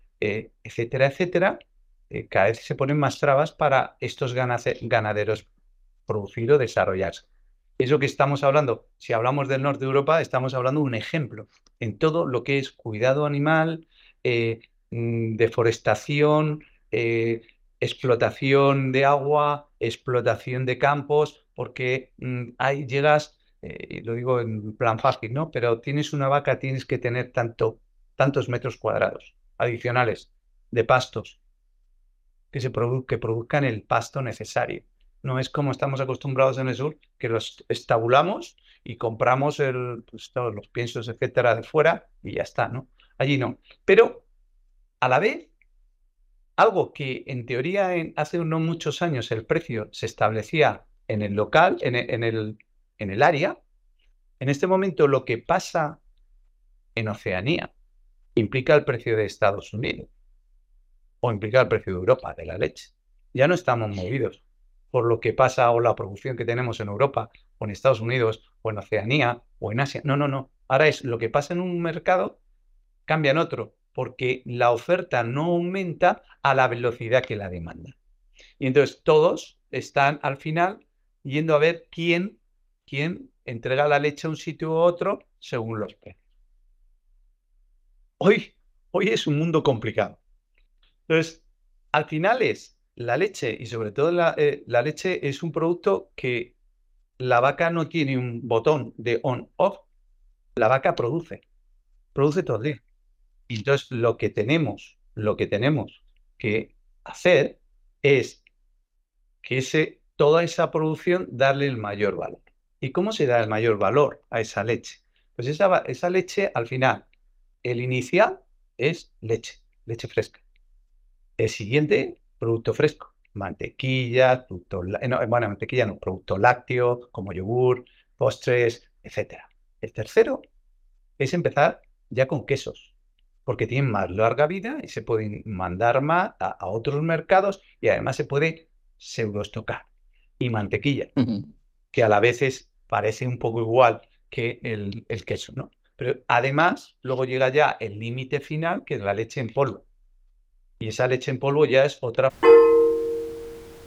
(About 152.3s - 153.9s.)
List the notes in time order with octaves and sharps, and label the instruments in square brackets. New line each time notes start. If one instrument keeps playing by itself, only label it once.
[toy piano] E4 F#4 A#4 A5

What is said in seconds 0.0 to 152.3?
etcétera, etcétera. Eh, cada vez se ponen más trabas para estos ganaderos producir o desarrollarse. Es lo que estamos hablando. Si hablamos del norte de Europa, estamos hablando de un ejemplo en todo lo que es cuidado animal, mm, deforestación, explotación de agua, explotación de campos, porque mm, ahí llegas, eh, lo digo en plan fácil, ¿no? Pero tienes una vaca, tienes que tener tanto, tantos metros cuadrados adicionales de pastos que, se que produzcan el pasto necesario. No es como estamos acostumbrados en el sur, que los estabulamos y compramos el, pues, todos los piensos, etcétera, de fuera y ya está, ¿no? Allí no. Pero a la vez algo que en teoría hace unos muchos años el precio se establecía en el local, en e, el, en el, área, en este momento lo que pasa en Oceanía implica el precio de Estados Unidos o implica el precio de Europa de la leche. Ya no estamos movidos por lo que pasa o la producción que tenemos en Europa o en Estados Unidos o en Oceanía o en Asia. No, no, no. Ahora es lo que pasa en un mercado, cambia en otro porque la oferta no aumenta a la velocidad que la demanda. Y entonces todos están al final yendo a ver quién, quién entrega la leche a un sitio u otro según los precios. Hoy, hoy es un mundo complicado. Entonces, al final es la leche y sobre todo la, eh, la leche es un producto que la vaca no tiene un botón de on-off. La vaca produce, produce todo el día. Y entonces lo que tenemos, lo que tenemos que hacer es que ese, toda esa producción darle el mayor valor. ¿Y cómo se da el mayor valor a esa leche? Pues esa, esa leche, al final, el inicial es leche, leche fresca. El siguiente, producto fresco, mantequilla, producto, eh, no, bueno, mantequilla no, producto lácteo, como yogur, postres, etc. El tercero es empezar ya con quesos, porque tienen más larga vida y se pueden mandar más a, otros mercados y además se puede pseudoestocar. Y mantequilla, que a la vez parece un poco igual que el, queso, ¿no? Pero además, luego llega ya el límite final, que es la leche en polvo. Y esa leche en polvo ya es otra